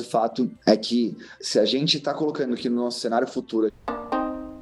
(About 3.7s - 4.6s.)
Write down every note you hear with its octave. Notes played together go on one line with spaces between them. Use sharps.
A#3 D4
C4 D#4